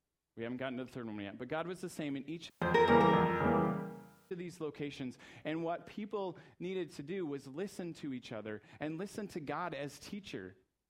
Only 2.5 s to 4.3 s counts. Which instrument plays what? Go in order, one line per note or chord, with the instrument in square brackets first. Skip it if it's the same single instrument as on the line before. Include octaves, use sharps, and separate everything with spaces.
[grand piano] F2 [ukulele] C5
[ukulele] A#4
[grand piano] C#3 E3 G3 A#3 [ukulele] A#4
[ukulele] A#4
[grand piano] F2
C#3 E3 G3 A#3